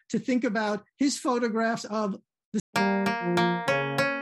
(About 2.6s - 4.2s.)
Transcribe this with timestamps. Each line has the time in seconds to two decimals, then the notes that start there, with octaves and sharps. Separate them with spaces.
2.75 G3 A#3
3.06 A#3
3.22 F3
3.37 A#3
3.68 C#3 C#4
3.98 C#4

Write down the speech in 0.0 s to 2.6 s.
to think about his photographs of the